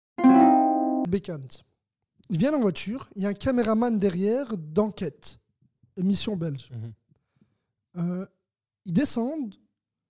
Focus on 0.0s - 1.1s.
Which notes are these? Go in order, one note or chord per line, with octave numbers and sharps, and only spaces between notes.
F4
C4
F#3
E4
D#4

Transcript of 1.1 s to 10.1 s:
de Bécante. Ils viennent en voiture, il y a un caméraman derrière d'enquête, émission belge. Mhm. Euh, ils descendent.